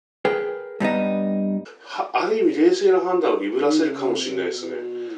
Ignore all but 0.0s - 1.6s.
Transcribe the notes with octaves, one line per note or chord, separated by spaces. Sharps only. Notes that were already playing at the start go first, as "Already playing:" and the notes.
G#4 A#4 B4 G5
G2 G3 B3 D#4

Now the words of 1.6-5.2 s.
はある意味冷静な判断を鈍らせるかもしれないですね。